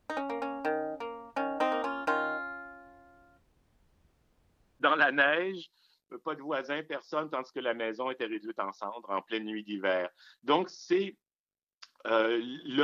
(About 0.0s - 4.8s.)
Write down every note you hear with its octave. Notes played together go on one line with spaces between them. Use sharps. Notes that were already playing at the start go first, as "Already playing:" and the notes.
D#4
C#4
A#3
C#4
D#3
A#3
D#3 C#4
C4 D#4
A#3
C#4 F4
D#3 C#4 F4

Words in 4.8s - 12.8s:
dans la neige, pas de voisins, personne, tandis que la maison était réduite en cendres en pleine nuit d'hiver. Donc, c'est le